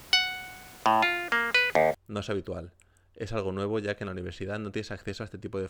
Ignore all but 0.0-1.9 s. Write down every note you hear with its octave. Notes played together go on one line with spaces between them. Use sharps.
F#5
A2
F4
A#3
B4
D#2